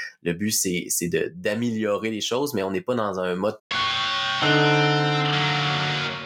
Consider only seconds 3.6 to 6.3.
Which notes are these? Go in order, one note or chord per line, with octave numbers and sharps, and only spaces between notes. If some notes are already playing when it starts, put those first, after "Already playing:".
C#5 G5 C#6 F#6
D3 C4 D#4
F#3 A#3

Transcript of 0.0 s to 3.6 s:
Le but, c'est, c'est de, d'améliorer les choses, mais on n'est pas dans un mode